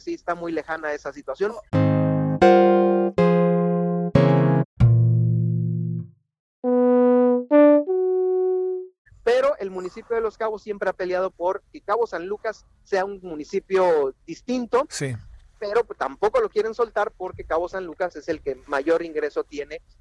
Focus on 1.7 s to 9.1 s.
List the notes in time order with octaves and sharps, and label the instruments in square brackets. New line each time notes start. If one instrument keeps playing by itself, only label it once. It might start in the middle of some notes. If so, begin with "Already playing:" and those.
[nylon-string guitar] G#2 D#3 C4
G3 F4 A#4 C5 F#5
F3 G#4 C5
C#3 E3 G#3 A#3 C4 C#5
[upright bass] A#2 E3
[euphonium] B3
D4
F#4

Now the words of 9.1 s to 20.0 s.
pero el municipio de Los Cabos siempre ha peleado por que Cabo San Lucas sea un municipio distinto. Sí. Pero tampoco lo quieren soltar porque Cabo San Lucas es el que mayor ingreso tiene